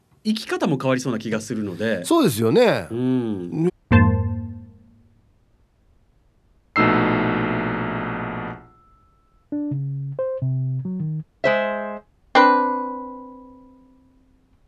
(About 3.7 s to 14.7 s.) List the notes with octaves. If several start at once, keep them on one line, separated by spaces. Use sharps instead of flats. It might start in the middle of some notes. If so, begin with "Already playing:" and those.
F2 G#2 A#3 C5 A5 C6
A#1 B2 A3 D#4 E6 C7
D4
C#3
C5
C3
F#3
D#3
G#3 C5 E5
C4 D4 B4